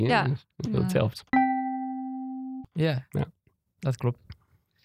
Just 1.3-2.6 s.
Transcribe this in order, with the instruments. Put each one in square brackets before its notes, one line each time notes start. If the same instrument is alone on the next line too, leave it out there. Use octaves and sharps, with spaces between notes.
[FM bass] C4 [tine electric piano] G5 B6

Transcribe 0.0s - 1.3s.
hè? Ja. Dus dat Ja. helpt.